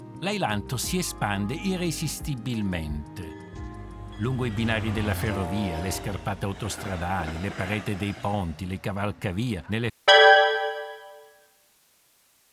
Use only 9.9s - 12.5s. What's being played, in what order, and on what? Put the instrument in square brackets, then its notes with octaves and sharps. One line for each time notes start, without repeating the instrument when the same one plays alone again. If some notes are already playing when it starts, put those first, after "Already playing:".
[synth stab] A4 D5 G5 B5 G6 G#6